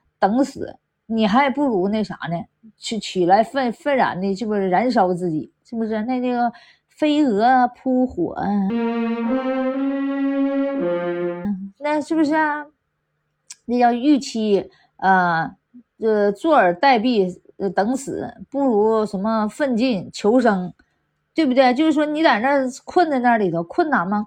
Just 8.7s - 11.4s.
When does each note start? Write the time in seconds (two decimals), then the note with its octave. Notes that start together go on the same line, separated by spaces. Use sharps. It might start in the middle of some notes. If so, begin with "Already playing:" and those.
Already playing: A#3
9.28 C4
9.78 C#4
10.80 F3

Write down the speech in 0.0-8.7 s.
等死，你还不如那啥呢？去起来奋奋然的，是不是燃烧自己？是不是？那那个飞蛾扑火，